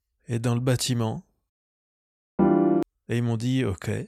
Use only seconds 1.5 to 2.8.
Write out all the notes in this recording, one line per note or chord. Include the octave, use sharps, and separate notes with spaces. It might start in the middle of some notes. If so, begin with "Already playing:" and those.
E3 G3 D4 F4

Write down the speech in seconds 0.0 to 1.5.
et dans le bâtiment.